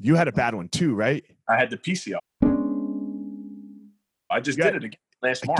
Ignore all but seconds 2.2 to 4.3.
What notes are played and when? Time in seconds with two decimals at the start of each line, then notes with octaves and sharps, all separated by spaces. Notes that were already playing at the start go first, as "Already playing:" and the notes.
2.42 G#3 B3 C#4 D4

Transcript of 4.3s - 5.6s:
I just You did got- it again last March.